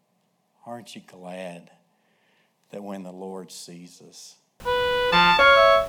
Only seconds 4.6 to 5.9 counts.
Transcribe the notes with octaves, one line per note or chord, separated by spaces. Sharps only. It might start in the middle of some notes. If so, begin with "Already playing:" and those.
B4
F3 A5
C#5 F5
E5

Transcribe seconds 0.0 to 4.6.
Aren't you glad that when the Lord sees us,